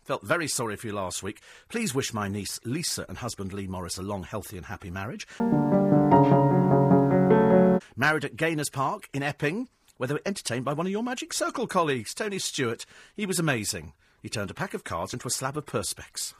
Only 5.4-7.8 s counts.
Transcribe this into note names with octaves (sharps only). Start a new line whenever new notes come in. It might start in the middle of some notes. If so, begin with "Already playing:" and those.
Already playing: G3 A#3 A5
D3
G3
D3
C#3 A#5
C#3
F#3
C#3
C#3
F#3
A3
F#3